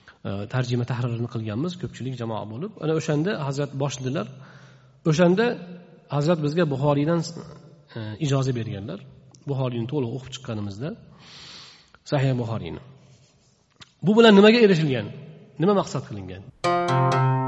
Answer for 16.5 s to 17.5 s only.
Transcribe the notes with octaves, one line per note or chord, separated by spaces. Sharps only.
F3
C3
C3